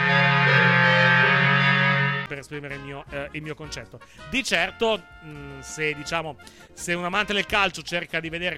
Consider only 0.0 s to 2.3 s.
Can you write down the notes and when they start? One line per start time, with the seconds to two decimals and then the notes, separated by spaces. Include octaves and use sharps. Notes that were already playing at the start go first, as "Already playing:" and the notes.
Already playing: C#3 F3
0.08 C#5 F5
0.46 C3 F3 A#4 C#5
0.84 C5 D#5
1.22 C#3 F#3
1.59 C#5 F5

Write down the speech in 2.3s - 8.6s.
per esprimere il mio, eh, il mio concetto. Di certo, mh, se diciamo, se un amante del calcio cerca di vedere